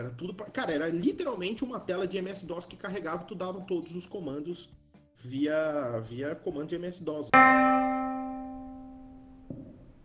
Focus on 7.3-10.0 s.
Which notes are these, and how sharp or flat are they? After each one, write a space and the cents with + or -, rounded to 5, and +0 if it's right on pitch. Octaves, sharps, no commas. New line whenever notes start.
C4 +0 D5 +30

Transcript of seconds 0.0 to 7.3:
Era tudo. Pra... Cara, era literalmente uma tela de MS-DOS que carregava e tu dava todos os comandos via, via comando de MS-DOS,